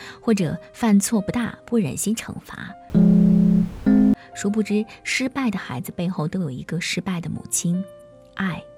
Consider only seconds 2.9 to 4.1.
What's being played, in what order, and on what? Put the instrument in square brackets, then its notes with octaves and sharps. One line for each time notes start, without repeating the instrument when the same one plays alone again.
[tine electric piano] F3 G#3
G#3 C4